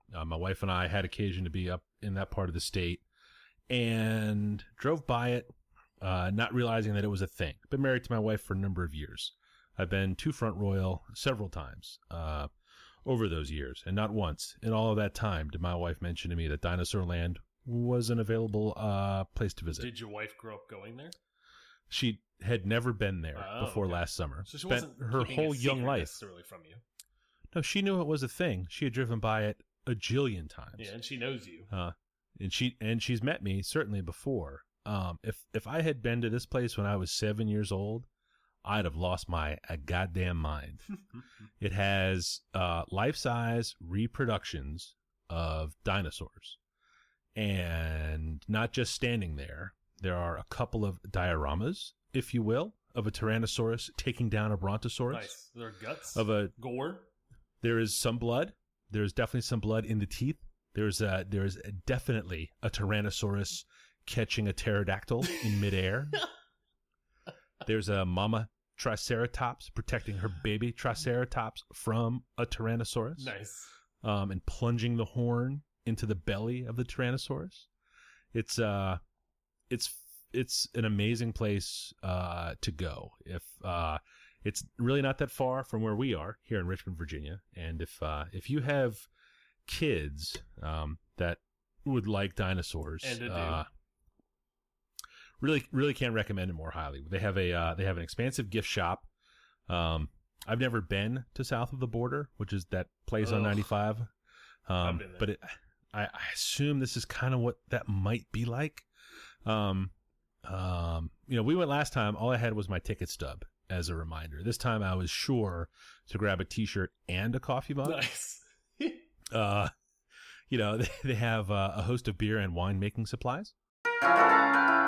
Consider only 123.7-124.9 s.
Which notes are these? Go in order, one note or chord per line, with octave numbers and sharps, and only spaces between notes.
A#4
C#3 F3 C#4 E4
G#3 F#4 A4 B4
F5 A5 A#5
B4 F5 G5
E4